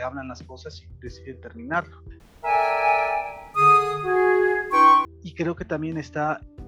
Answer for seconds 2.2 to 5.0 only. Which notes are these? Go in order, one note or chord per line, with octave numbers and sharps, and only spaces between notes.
A4 A#4 D5 E5 G5 G#5
D3 G#4 D#6
F#4 G#4
D4 E4 B4 G5 C6 C#6